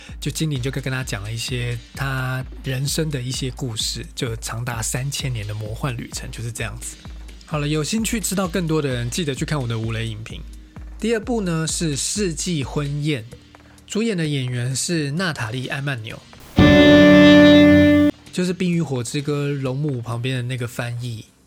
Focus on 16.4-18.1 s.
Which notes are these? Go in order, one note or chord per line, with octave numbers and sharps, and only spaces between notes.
F#2 D3 F#3 D4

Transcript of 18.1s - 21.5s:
就是《冰与火之歌》龙母旁边的那个翻译。